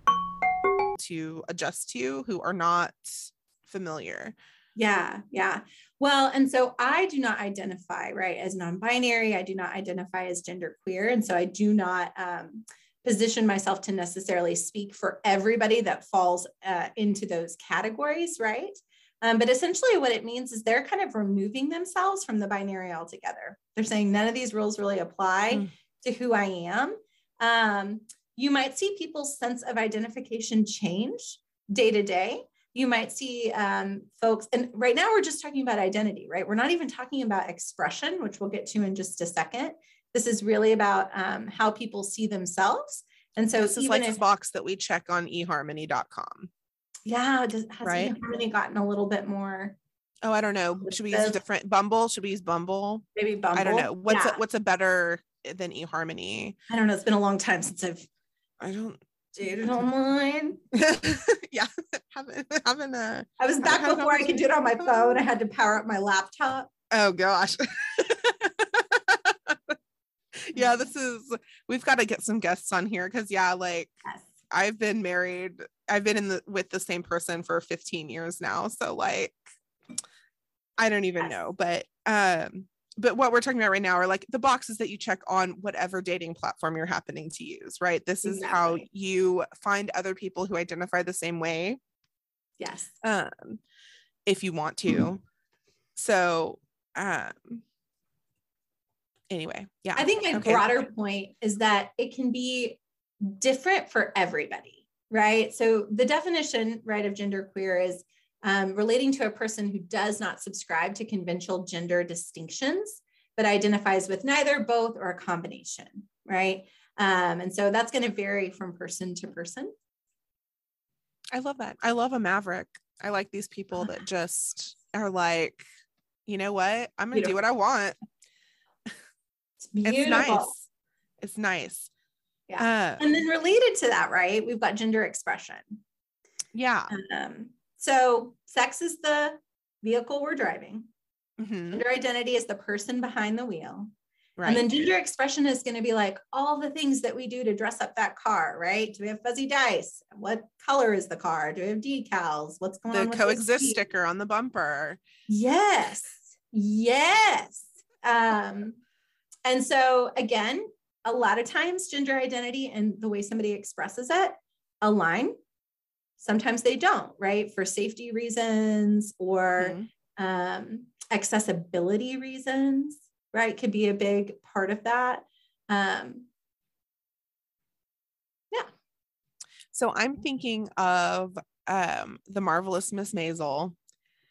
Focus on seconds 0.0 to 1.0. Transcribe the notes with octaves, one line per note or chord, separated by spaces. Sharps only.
C#6
F#5
G4
G#5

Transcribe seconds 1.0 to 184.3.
to adjust to who are not familiar. Yeah, yeah. Well, and so I do not identify right as non-binary. I do not identify as gender queer, and so I do not um, position myself to necessarily speak for everybody that falls uh, into those categories, right? Um, but essentially, what it means is they're kind of removing themselves from the binary altogether. They're saying none of these rules really apply Mm. to who I am. Um, you might see people's sense of identification change day to day you might see um, folks, and right now we're just talking about identity, right? We're not even talking about expression, which we'll get to in just a second. This is really about um, how people see themselves. And so, This is like if, the box that we check on eharmony.com. yeah, does, has Right. harmony gotten a little bit more, Oh, I don't know. Should we use a different Bumble? Should we use Bumble? maybe Bumble? I don't know. What's yeah. a, what's a better than eHarmony? I don't know. It's been a long time since I've I don't. dated online. yeah, haven't haven't uh. I was back before I could do it on my phone. I had to power up my laptop. Oh gosh. yeah, this is. We've got to get some guests on here because yeah, like Yes. I've been married. I've been in the with the same person for 15 years now. So like, I don't even know. But um, but what we're talking about right now are like the boxes that you check on whatever dating platform you're happening to use. Right. This is how you find other people who identify the same way. Yes. um, if you want to. So, um, anyway, yeah. I think my Okay. broader point is that it can be different for everybody, right? So the definition, right, of genderqueer is um, relating to a person who does not subscribe to conventional gender distinctions, but identifies with neither, both, or a combination, right? Um, and so that's going to vary from person to person. I love that. I love a maverick. I like these people that just are like, you know what? I'm gonna do what I want. It's beautiful. It's nice. It's nice. Yeah. Uh, And then related to that, right, we've got gender expression. yeah. Um, so sex is the vehicle we're driving. Mhm. Gender identity is the person behind the wheel. Right. And then gender expression is going to be like all the things that we do to dress up that car, right? Do we have fuzzy dice? What color is the car? Do we have decals? What's going on? the coexist sticker on the bumper. Yes. Yes. Um, and so again, a lot of times gender identity and the way somebody expresses it align. Sometimes they don't, right? For safety reasons or mm-hmm. um, accessibility reasons, right? Could be a big part of that. Um, yeah. So I'm thinking of um, the marvelous Miss Maisel,